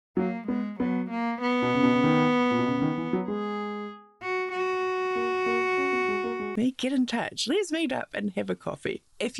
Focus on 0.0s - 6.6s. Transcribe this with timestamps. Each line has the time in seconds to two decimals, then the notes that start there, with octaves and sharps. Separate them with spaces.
0.17 F#3 A#3
0.48 G#3 B3
0.80 F#3 B3
1.10 A#3
1.42 B3
1.62 B2
1.74 C#3
1.83 B2
1.94 C#3
2.04 D#3
2.51 A#2
2.59 B2
2.66 C#3
2.78 C#3
2.82 D#3
2.98 E3
3.13 F#3
3.28 G#3 G#4
4.22 F#4
4.52 F#4
5.15 A#3
5.46 A#3
5.77 C#4
5.93 B3
6.08 G#3
6.24 A#3
6.39 G#3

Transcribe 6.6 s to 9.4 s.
me, get in touch. Let's meet up and have a coffee. If